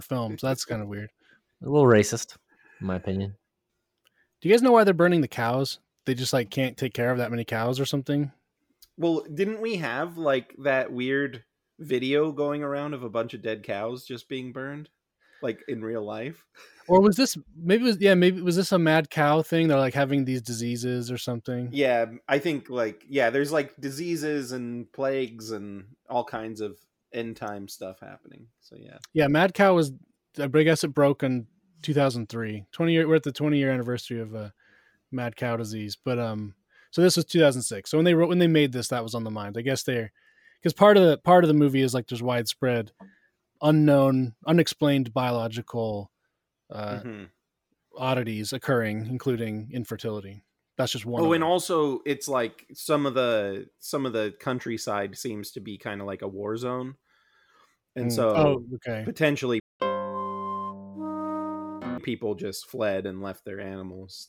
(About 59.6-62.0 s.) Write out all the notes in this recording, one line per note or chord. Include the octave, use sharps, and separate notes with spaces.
G2 C5
C6
D#4
F2 B2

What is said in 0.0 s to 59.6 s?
film, so that's kind of weird. A little racist, in my opinion. Do you guys know why they're burning the cows? They just like can't take care of that many cows or something. well, didn't we have like that weird video going around of a bunch of dead cows just being burned? Like in real life? Or was this maybe was yeah maybe was this a mad cow thing? They're like having these diseases or something. Yeah, I think like yeah, there's like diseases and plagues and all kinds of end time stuff happening. So yeah. Yeah, Mad Cow was I guess it broke in 2003. 20 year we're at the 20 year anniversary of uh, mad cow disease. But um so this was 2006. So when they wrote when they made this that was on the mind. I guess they're cuz part of the part of the movie is like there's widespread unknown unexplained biological uh Mhm. oddities occurring including infertility. That's just one. Oh, and them. also it's like some of the some of the countryside seems to be kind of like a war zone. And Mm. so Oh, okay. potentially